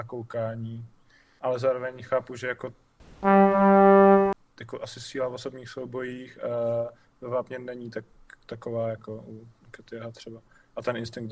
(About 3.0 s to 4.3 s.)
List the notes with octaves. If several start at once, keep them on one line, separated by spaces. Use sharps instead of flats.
G3
G3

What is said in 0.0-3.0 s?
koukání, ale zároveň chápu, že jako,